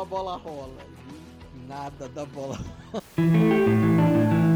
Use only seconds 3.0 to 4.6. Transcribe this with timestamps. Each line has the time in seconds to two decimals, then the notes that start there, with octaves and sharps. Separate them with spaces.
3.18 E3
3.34 A3
3.51 G4
3.66 A2
3.83 E3
3.98 D4
4.15 A2
4.31 E3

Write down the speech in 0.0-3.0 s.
bola rola. E nada da bola,